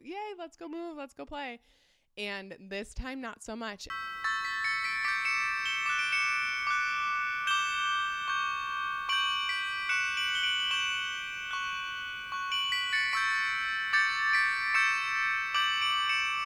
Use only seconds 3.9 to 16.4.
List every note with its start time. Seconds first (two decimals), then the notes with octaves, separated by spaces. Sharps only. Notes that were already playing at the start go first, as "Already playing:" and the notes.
Already playing: C#6 E6 G6 B6
4.24 C#6 E6 G6 A6
4.45 B6
4.64 A6 C#7
4.84 B6 D7
5.04 D6 G6 B6 D7
5.25 C#7 E7
5.66 E7 G7
5.86 D6 F#6 E7
5.99 D7
6.12 C#7 E7
6.67 D6 F#6
7.47 D6 G6 E7 G7
8.28 C#6 G6
9.09 C#6 G6 D7 F#7
9.49 B6 D7
9.89 C#6 F#6 C#7 E7
10.17 D7 F#7
10.35 G7
10.43 D7 F#7
10.60 F#7
10.71 C#6 G6 E7 G7
11.51 C#6 F#6
12.32 C#6 F#6
12.52 D7 F#7
12.72 B6 D7
12.93 A6 C#7
13.13 C#6 E6 G6 B6 D7
13.93 D6 G6 A6 C#7
14.33 B6 D7
14.74 C#6 E6 G6 C#7 E7
15.55 D6 G6 D7 F#7
15.82 D7 F#7
16.09 C#7 E7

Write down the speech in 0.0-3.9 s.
Yay, let's go move. Let's go play." And this time, not so much.